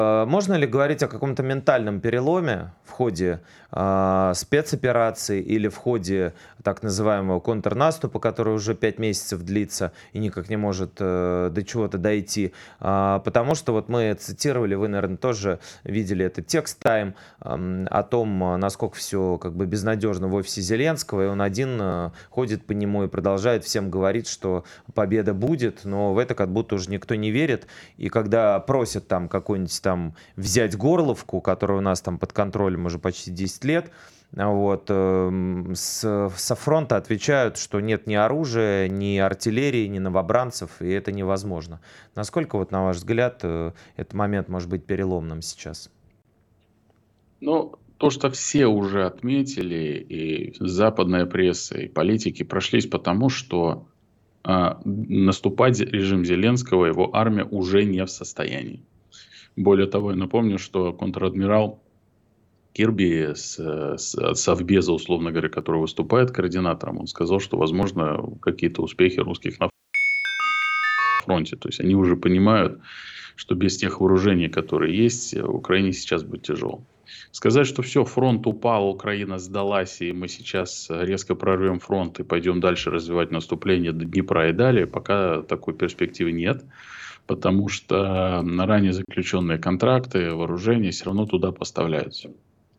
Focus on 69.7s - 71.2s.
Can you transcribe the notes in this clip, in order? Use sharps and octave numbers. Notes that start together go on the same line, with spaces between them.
C#7
G6
D#6
C#7
A6
C#6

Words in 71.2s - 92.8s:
фронте. То есть они уже понимают, что без тех вооружений, которые есть, Украине сейчас будет тяжело. Сказать, что все, фронт упал, Украина сдалась, и мы сейчас резко прорвем фронт и пойдем дальше развивать наступление до Днепра и далее, пока такой перспективы нет потому что на ранее заключенные контракты, вооружения все равно туда поставляются.